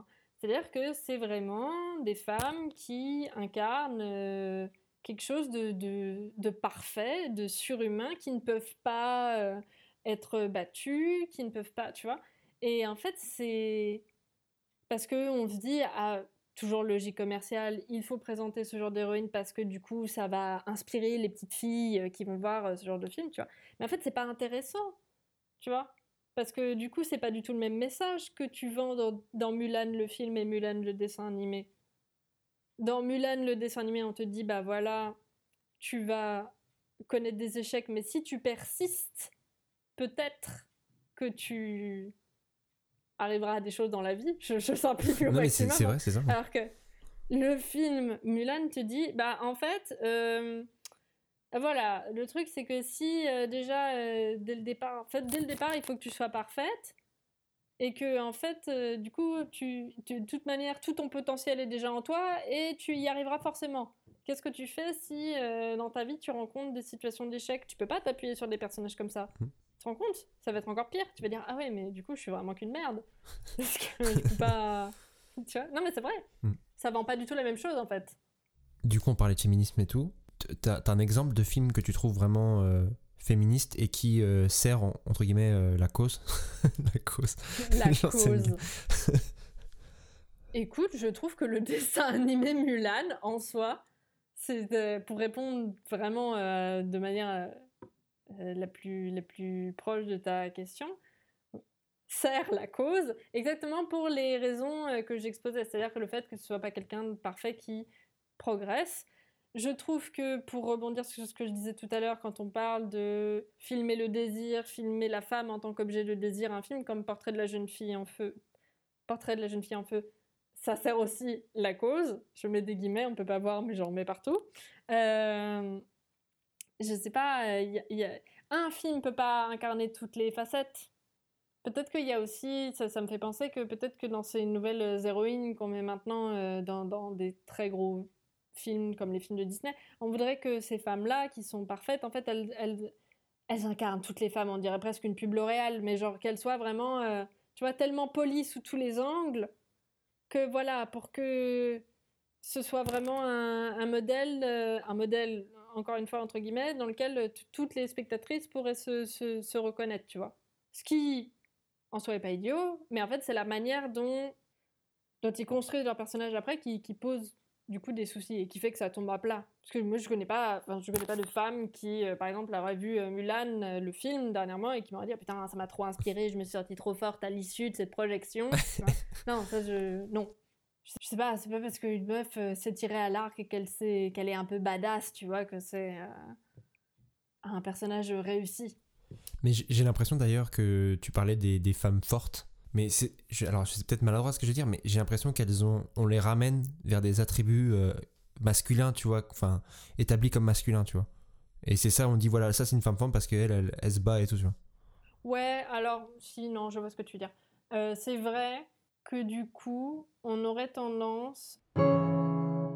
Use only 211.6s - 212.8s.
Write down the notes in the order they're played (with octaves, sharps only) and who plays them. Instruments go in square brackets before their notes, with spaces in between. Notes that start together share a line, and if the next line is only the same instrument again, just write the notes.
[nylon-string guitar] C#3 E3 G#4 C#5